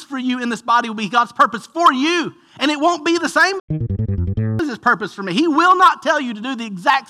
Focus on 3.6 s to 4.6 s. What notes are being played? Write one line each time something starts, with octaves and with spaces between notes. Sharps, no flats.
D#3
A#2
G2
A2
G2
F2
G2
A2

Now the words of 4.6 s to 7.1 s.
as his purpose for me. He will not tell you to do the exact